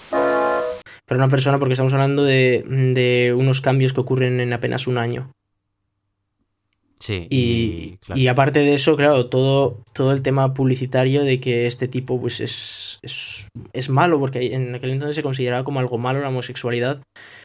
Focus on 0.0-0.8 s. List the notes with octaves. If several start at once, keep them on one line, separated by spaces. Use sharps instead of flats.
A3 C#4 F4 B4 D#5